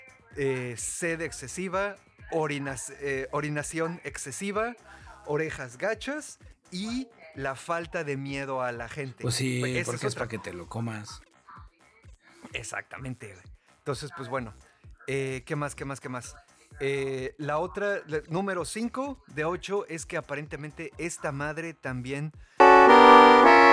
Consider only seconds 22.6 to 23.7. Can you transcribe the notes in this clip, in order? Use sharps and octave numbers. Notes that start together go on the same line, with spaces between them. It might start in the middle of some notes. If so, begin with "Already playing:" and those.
Already playing: C#4 F#4 A4 D5
B3 D4 G4 A#4
C#4 F4 A#4 C#5 E5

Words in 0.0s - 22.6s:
eh, sed excesiva, orinas- eh, orinación excesiva, orejas gachas y la falta de miedo a la gente. Pues sí, Esa porque es para que te lo comas. Exactamente. Entonces, pues bueno, eh, ¿qué más, qué más, qué más? Eh, la otra, número 5 de 8, es que aparentemente esta madre también